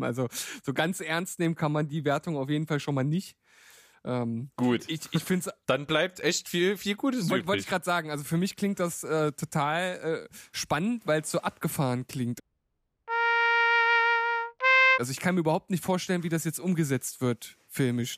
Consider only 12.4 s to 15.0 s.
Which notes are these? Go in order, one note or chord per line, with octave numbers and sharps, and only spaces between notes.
A#4
C5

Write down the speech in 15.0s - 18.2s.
Also ich kann mir überhaupt nicht vorstellen, wie das jetzt umgesetzt wird, filmisch.